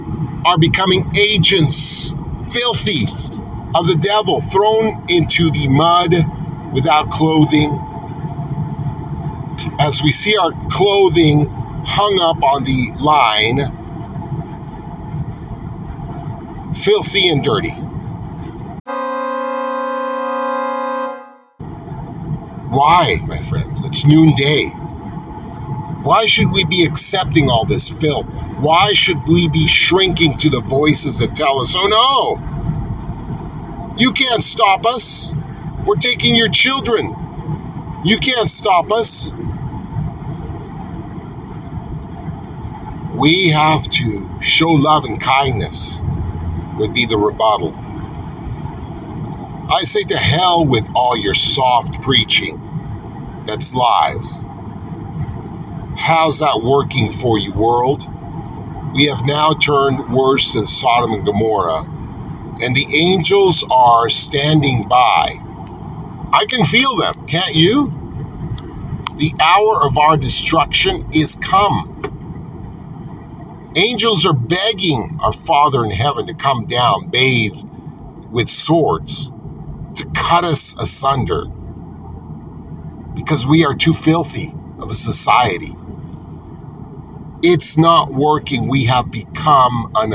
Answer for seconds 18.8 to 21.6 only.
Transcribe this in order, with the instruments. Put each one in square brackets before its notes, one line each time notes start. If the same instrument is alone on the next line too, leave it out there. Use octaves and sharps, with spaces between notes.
[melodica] B3 C#4 C5